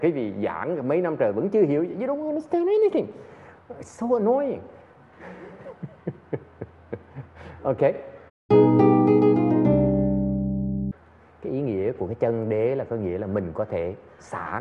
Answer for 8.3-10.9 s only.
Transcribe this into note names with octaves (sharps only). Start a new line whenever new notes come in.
B2 G3 B3 D#4 G#4 B4
G4
G#4
G#4
F4
D#4
C2 C3 G3 D4